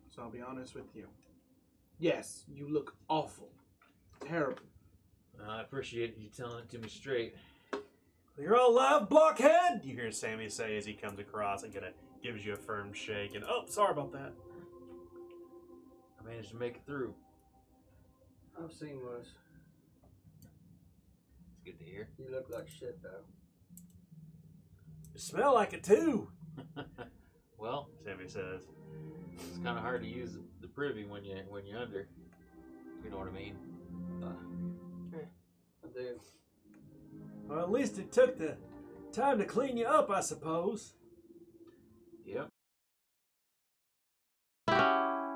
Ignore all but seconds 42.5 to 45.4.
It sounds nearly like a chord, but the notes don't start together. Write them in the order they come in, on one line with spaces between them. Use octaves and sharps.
E4 G4 F#4 C#4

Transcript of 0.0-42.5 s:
so I'll be honest with you. Yes, you look awful. Terrible. I appreciate you telling it to me straight. You're all alive, blockhead! You hear Sammy say as he comes across and kind of gives you a firm shake. And oh, sorry about that. I managed to make it through. I've seen worse. It's good to hear. You look like shit though. You smell like it too. well, Sammy says. it's kind of hard to use the privy when you when you're under. You know what I mean? Uh, I do. Well, at least it took the time to clean you up, I suppose. Yep.